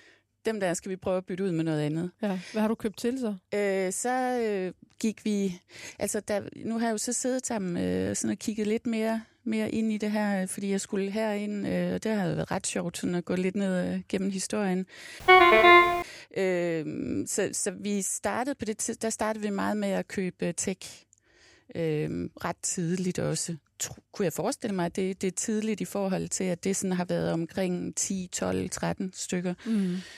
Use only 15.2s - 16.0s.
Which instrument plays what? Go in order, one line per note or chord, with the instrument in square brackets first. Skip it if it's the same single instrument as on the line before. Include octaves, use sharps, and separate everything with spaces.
[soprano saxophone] F#4
F4
A3
F4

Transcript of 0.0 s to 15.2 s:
dem der skal vi prøve at bytte ud med noget andet. Ja. Hvad har du købt til så? Øh, så øh, gik vi, altså der, nu har jeg jo så siddet sammen øh, sådan og kigget lidt mere, mere ind i det her, fordi jeg skulle herind, øh, og det har været ret sjovt sådan at gå lidt ned øh, gennem historien.